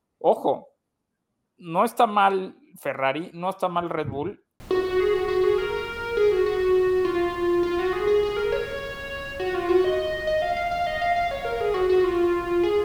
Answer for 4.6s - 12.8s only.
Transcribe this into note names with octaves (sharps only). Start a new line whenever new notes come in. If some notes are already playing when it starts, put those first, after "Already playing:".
F#4
G#4
F#4
F#4
G#4
A#4
G#4
F#4
F#4
F4
F4
F#4
G#4
G#4
G#4
A#4
C#5
F#4
F4
F#4
D#5
D#5
F5
F5
F5
D#5
F5
F5
C#5
A#4
G#4
F#4
F#4
F4
G#4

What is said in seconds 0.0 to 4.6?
ojo, no está mal Ferrari, no está mal Red Bull